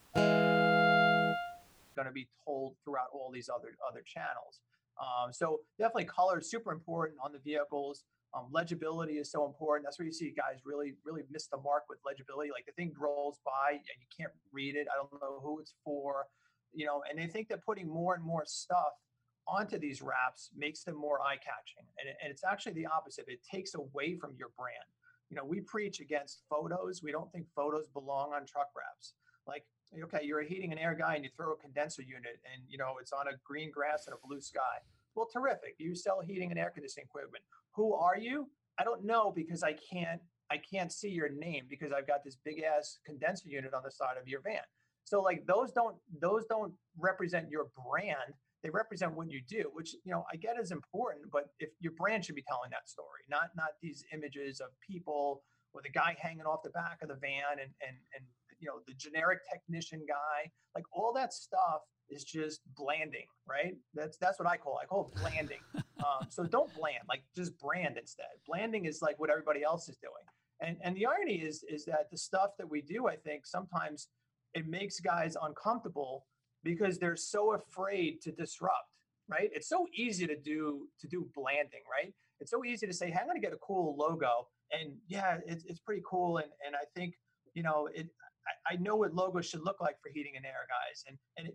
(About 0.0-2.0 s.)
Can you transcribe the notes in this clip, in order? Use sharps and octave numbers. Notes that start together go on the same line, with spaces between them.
E3 G#3 F5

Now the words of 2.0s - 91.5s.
going to be told throughout all these other other channels? Um, so definitely color is super important on the vehicles. Um, legibility is so important. That's where you see guys really, really miss the mark with legibility. Like the thing rolls by and you can't read it. I don't know who it's for, you know, and they think that putting more and more stuff onto these wraps makes them more eye catching. And, and it's actually the opposite. It takes away from your brand. You know, we preach against photos. We don't think photos belong on truck wraps. Like, okay, you're a heating and air guy and you throw a condenser unit and, you know, it's on a green grass and a blue sky. Well, terrific. You sell heating and air conditioning equipment who are you? I don't know because I can't I can't see your name because I've got this big ass condenser unit on the side of your van. So like those don't those don't represent your brand. They represent what you do, which you know I get is important, but if your brand should be telling that story, not not these images of people or the guy hanging off the back of the van and and and you know the generic technician guy, like all that stuff is just blanding, right? That's that's what I call. I call it blanding. um, so don't bland, like just brand instead. Blanding is like what everybody else is doing. And and the irony is is that the stuff that we do, I think sometimes it makes guys uncomfortable because they're so afraid to disrupt. Right? It's so easy to do to do blanding, right? It's so easy to say, "Hey, I'm going to get a cool logo," and yeah, it's it's pretty cool. And and I think you know it I, I know what logos should look like for heating and air guys, and and